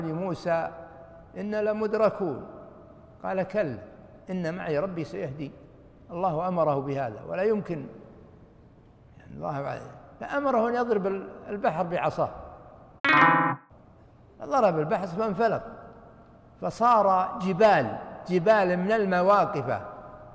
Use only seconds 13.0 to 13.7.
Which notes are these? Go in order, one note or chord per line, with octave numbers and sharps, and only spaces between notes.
D3 E3 C4 C#4 D#4